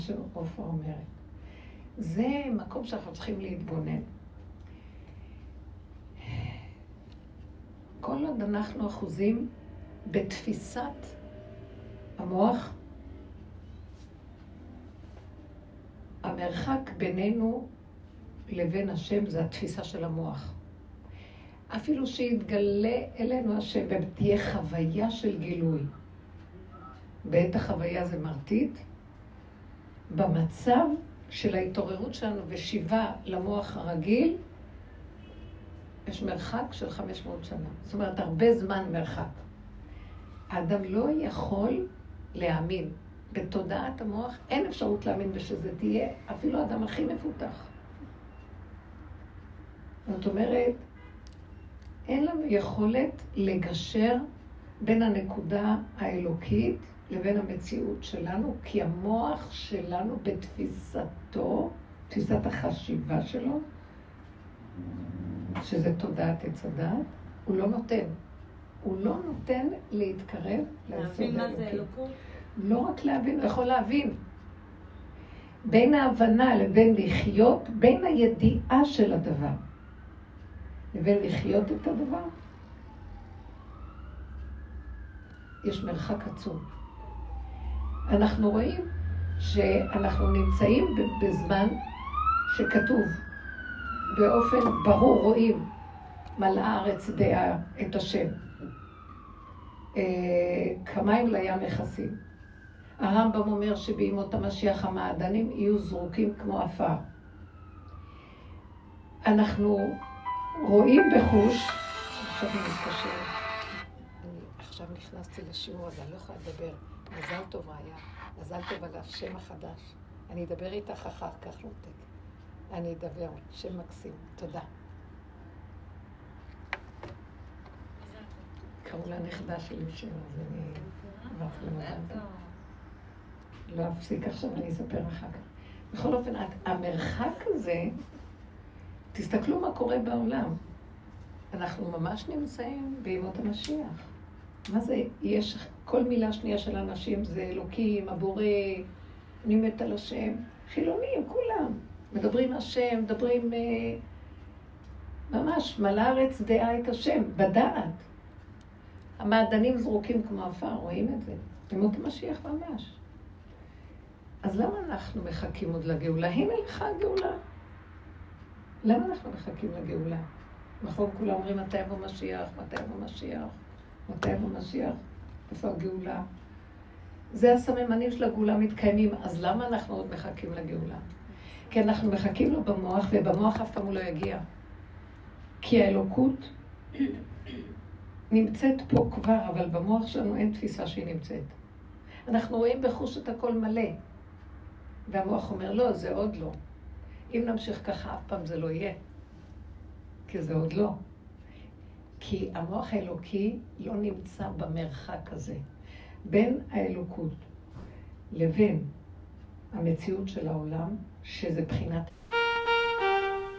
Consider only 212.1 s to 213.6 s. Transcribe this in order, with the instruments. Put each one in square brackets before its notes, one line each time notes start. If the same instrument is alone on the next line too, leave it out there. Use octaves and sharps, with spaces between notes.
[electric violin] A#4
A#4
G4